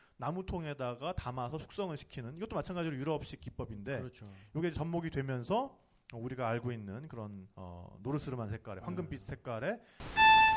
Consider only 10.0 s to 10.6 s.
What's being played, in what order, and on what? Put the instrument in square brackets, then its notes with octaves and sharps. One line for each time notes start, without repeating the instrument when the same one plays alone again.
[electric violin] A5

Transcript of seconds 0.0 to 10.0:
나무통에다가 담아서 숙성을 시키는 이것도 마찬가지로 유럽식 기법인데 그렇죠. 이게 접목이 되면서 어, 우리가 알고 있는 그런 어, 노르스름한 색깔의 황금빛 네. 색깔의